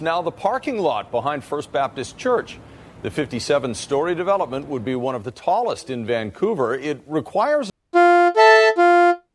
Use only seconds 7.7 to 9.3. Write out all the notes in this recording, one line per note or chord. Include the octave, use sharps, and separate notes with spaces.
F4
A4 E5 A5
F4